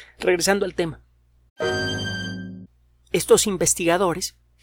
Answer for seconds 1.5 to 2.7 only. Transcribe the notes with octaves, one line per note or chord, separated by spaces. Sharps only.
G#1 F#2 F#4 A#4 D#5 G6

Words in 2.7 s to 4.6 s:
Estos investigadores